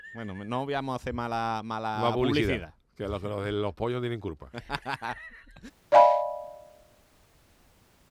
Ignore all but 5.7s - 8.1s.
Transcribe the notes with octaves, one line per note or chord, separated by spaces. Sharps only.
D5 D#5 F5 G#5 B5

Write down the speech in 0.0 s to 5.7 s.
Bueno, no vamos a hacer mala, mala, publicidad. Que los, los los pollos tienen culpa.